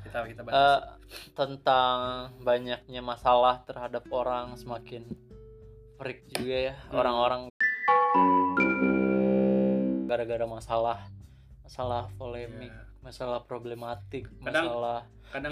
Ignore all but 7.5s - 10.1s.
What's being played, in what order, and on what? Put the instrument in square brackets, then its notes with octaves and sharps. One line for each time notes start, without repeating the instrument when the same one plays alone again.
[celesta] A6 B6
B4 G#5 C#6
[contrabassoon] F#2 [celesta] B5
[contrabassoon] C2 [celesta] F6 D7
[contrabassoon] C2